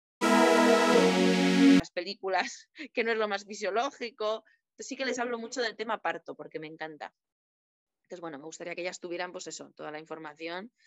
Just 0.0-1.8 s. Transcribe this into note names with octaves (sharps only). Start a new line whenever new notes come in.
G#3 B3 E4 A#4 E5
F#3 A#3 C#4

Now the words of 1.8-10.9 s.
las películas, que no es lo más fisiológico, entonces sí que les hablo mucho del tema parto porque me encanta. Entonces, bueno, me gustaría que ellas tuvieran, pues eso, toda la información